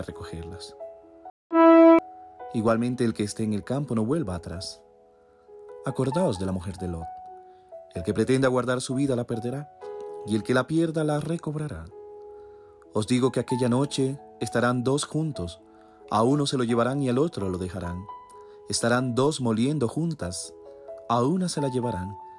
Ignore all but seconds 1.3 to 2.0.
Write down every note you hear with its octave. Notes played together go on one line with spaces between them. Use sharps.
E4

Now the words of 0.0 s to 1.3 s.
recogerlas.